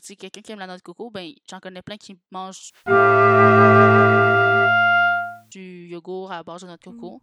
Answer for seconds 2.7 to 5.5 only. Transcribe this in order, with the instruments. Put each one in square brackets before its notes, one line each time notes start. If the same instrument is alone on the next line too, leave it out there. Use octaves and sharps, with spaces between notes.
[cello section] A2 E5 [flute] G4 [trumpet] F5